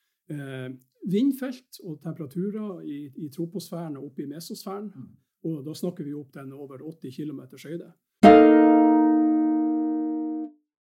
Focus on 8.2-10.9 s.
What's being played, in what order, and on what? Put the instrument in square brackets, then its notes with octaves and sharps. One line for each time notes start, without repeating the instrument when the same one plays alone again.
[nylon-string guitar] A#3 D#4 A4 D#5 F5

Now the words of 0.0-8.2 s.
eh, vindfelt og temperaturer i, i troposfæren og oppe i mesosfæren. Og da snakker vi opp den over 80 km høyde.